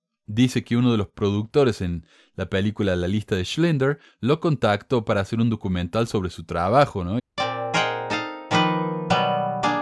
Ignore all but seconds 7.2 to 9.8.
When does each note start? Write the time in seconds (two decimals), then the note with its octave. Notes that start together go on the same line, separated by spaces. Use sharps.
7.38 A#2 C4 D5
7.74 G#4 A#4 C5 D#5 F#5 G5
8.10 D#4 A4 D#5 F5
8.51 D#3 F3 A#3 D#4 B4
9.10 B2 F#3 G3 B3
9.63 A#3 D4 G#4